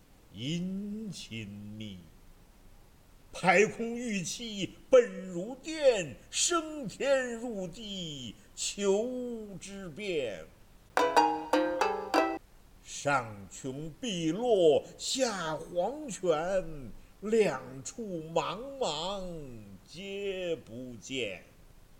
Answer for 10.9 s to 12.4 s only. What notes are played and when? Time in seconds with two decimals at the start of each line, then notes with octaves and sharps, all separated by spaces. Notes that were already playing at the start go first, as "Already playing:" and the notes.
10.97 C#3 E4 B4
11.17 D#3 G#5 A#5
11.53 F3 D#4
11.81 G3 G#4 A4
12.14 E4 G4 E5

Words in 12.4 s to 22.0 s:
上穷碧落下黄泉，两处茫茫皆不见。